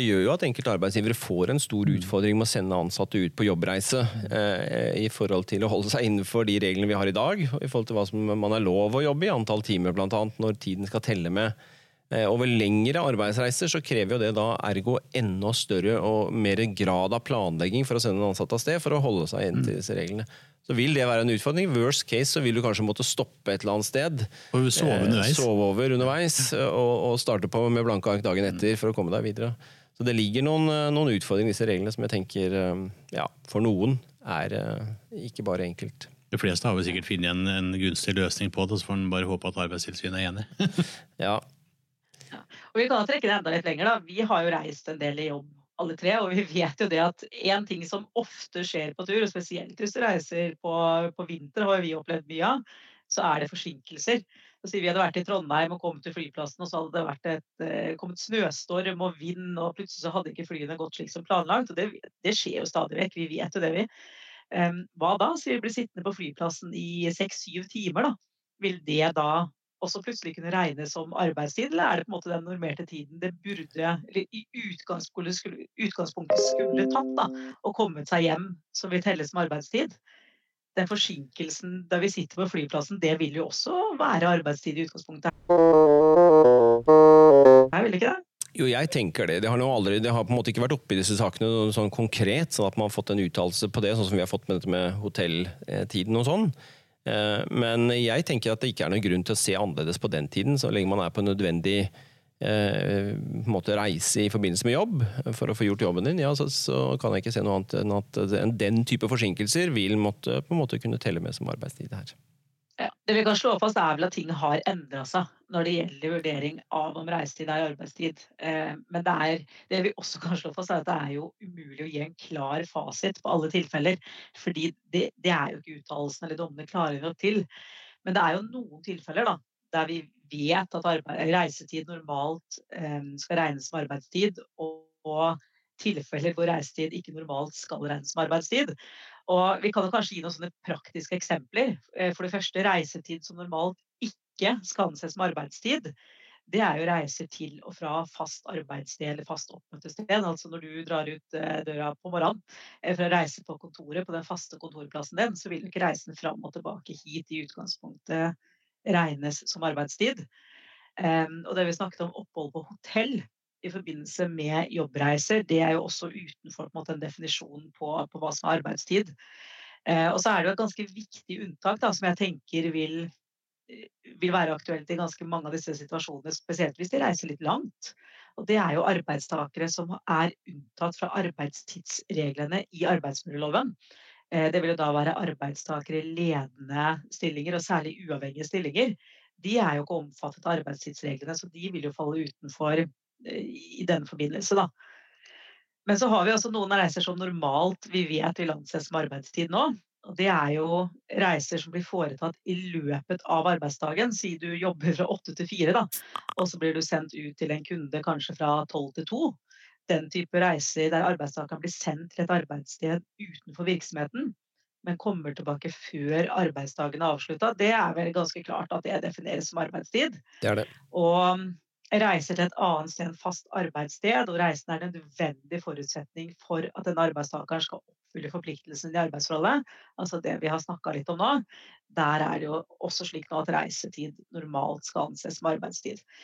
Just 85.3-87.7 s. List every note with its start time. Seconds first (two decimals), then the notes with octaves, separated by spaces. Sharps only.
85.50 F3
85.58 E3
85.73 D#3
85.87 D3
86.01 D#3
86.16 F3
86.30 D#3
86.44 B2
86.60 A#2
86.88 D#3
87.31 C#3
87.45 C3